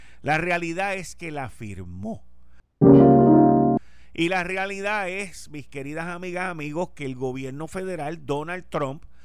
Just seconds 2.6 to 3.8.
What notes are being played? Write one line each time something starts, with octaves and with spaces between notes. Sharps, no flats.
C#2 C#3 G3 A#3 C#4 G4
F4
F4
D#4
F4